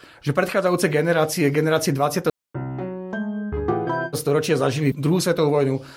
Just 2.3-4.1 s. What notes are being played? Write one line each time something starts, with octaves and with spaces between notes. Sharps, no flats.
C2
F#3
G#3 A3 G6
D2 G2 G#4
A2 E3 F4 G4 F#5
C3 E4 G6